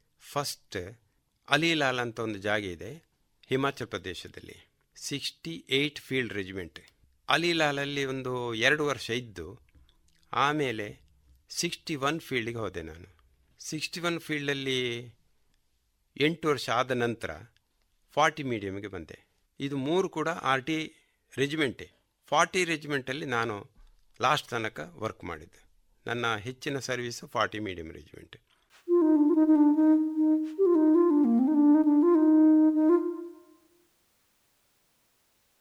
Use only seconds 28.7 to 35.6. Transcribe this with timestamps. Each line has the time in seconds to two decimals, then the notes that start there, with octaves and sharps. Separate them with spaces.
28.89 F4
29.02 D#4
29.16 D4
29.30 F4
29.35 D#4
29.48 D#4
29.56 D4
29.75 D#4
30.16 D#4
30.58 G4
30.66 F4
30.75 D#4
30.95 F4
31.10 D4
31.25 A#3
31.39 C4
31.47 D#4
31.54 D4
31.74 D#4
31.85 D4
32.03 F4
32.15 D#4
32.74 D#4
32.89 F4